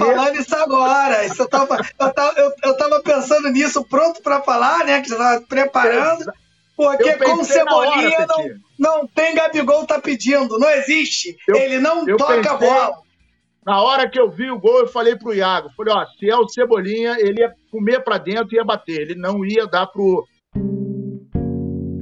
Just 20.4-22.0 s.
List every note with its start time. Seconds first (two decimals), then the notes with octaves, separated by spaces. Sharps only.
20.55 C3 G3 G#3
21.35 F2 C#3 F#3 A#3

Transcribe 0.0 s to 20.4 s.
falando isso agora. Isso eu, tava, eu, tava, eu, eu tava pensando nisso, pronto para falar, né? Que já tava preparando. Porque com Cebolinha hora, não, não tem Gabigol tá pedindo. Não existe. Eu, ele não toca pensei, a bola. Na hora que eu vi o gol, eu falei pro Iago, falei, ó, se é o Cebolinha, ele ia comer para dentro e ia bater, ele não ia dar pro...